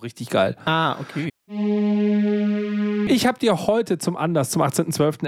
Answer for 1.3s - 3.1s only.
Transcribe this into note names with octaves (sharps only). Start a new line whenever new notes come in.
G#3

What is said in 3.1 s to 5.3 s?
Ich habe dir heute zum Anlass, zum 18.12.